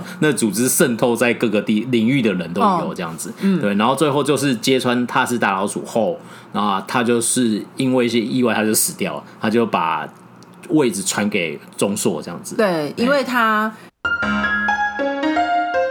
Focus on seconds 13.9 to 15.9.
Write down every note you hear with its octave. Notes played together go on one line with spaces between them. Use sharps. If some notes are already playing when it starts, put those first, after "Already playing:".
F6
C#2
G#6
G#5
C#4
D#4
F5
C5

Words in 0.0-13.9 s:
那组织渗透在各个地领域的人都有这样子，嗯，对，然后最后就是揭穿他是大老鼠后，然后他就是因为一些意外他就死掉了，他就把位置传给钟硕这样子，对，因为他。